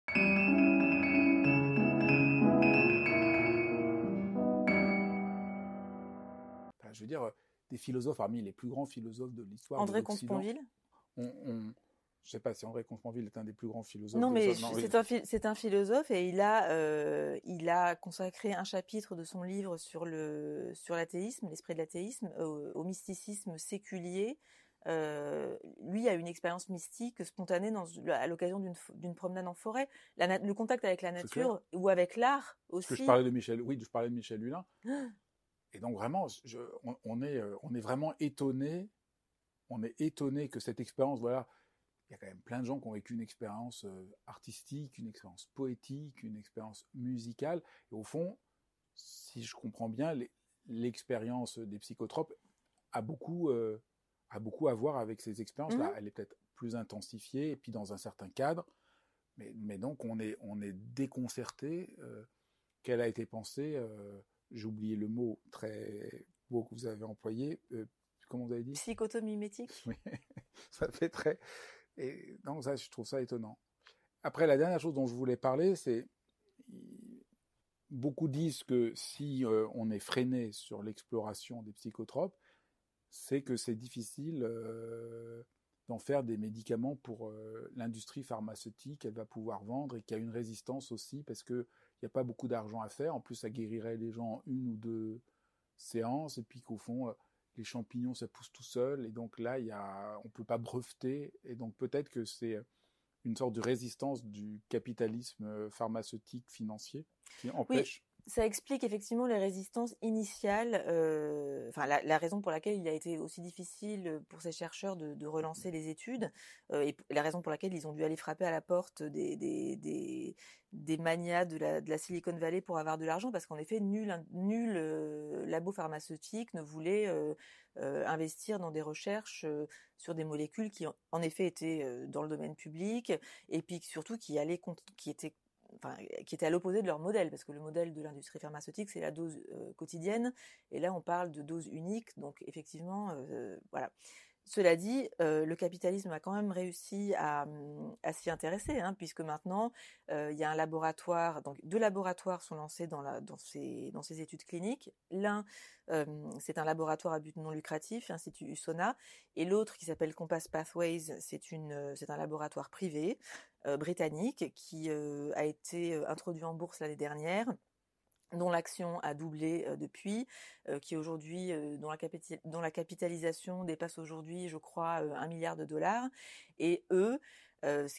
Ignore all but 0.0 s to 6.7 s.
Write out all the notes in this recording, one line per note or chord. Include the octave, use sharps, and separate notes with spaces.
C#7
G3 D#7
E7
C#4 E4
D#7
G3 E7
D#7
C#7
C#4 E4 D#7
C#3 E7
G#3 B3 E4 E7
E7
C#3 D#7
G#3 B3 E4
D#7
A#2 E7
D#7
A#3 E4 C#7
D#7
A#2 C#7
D#7
A#3 E4
G3
B3 D#4
G3 C#7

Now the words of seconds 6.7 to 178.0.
je veux dire, des philosophes parmi les plus grands philosophes de l'histoire. André Comte-Sponville on, Je ne sais pas si André Comte-Sponville est un des plus grands philosophes. Non, mais c'est un, un, philosophe et il a, euh, il a consacré un chapitre de son livre sur le sur l'athéisme, l'esprit de l'athéisme, au, mysticisme séculier, euh, lui a une expérience mystique spontanée dans, à l'occasion d'une promenade en forêt. le contact avec la nature ou avec l'art aussi. je parlais de Michel, oui, je parlais de Michel Hulin. Et donc vraiment, on, est, euh, on est vraiment étonné. On est étonné que cette expérience, voilà, il y a quand même plein de gens qui ont vécu une expérience euh, artistique, une expérience poétique, une expérience musicale. Et au fond, si je comprends bien, l'expérience des psychotropes a beaucoup a beaucoup à voir avec ces expériences-là. Mmh. Elle est peut-être plus intensifiée et puis dans un certain cadre. Mais, mais donc on est, on est déconcerté euh, qu'elle a été pensée. Euh, j'ai oublié le mot très beau que vous avez employé. Euh, comment vous avez dit Psychotomimétique. Oui, ça fait très. Et donc ça, je trouve ça étonnant. Après, la dernière chose dont je voulais parler, c'est beaucoup disent que si on est freiné sur l'exploration des psychotropes, c'est que c'est difficile euh, d'en faire des médicaments pour euh, l'industrie pharmaceutique. Elle va pouvoir vendre et qu'il y a une résistance aussi parce qu'il n'y a pas beaucoup d'argent à faire. En plus, ça guérirait les gens en une ou deux séances et puis qu'au fond, euh, les champignons, ça pousse tout seul. Et donc là, il y a, on ne peut pas breveter. Et donc peut-être que c'est une sorte de résistance du capitalisme pharmaceutique financier qui empêche ça explique effectivement les résistances initiales, euh, enfin la, la, raison pour laquelle il a été aussi difficile pour ces chercheurs de, de relancer les études euh, et la raison pour laquelle ils ont dû aller frapper à la porte des, des, des, des manias de la, de la Silicon Valley pour avoir de l'argent parce qu'en effet nul, nul euh, labo pharmaceutique ne voulait euh, euh, investir dans des recherches sur des molécules qui en effet étaient dans le domaine public et puis surtout qui allaient qui étaient enfin, qui était à l'opposé de leur modèle, parce que le modèle de l'industrie pharmaceutique, c'est la dose euh, quotidienne, et là, on parle de dose unique, donc effectivement, euh, voilà. Cela dit, euh, le capitalisme a quand même réussi à, à s'y intéresser, hein, puisque maintenant euh, il y a un laboratoire, donc deux laboratoires sont lancés dans, ces, études cliniques. L'un, euh, c'est un laboratoire à but non lucratif, Institut USONA, et l'autre qui s'appelle Compass Pathways, c'est c'est un laboratoire privé britannique qui a été introduit en bourse l'année dernière dont l'action a doublé euh, depuis, euh, qui aujourd'hui, euh, dont, la capitalisation dépasse aujourd'hui, je crois, un milliard de dollars. Et eux, ce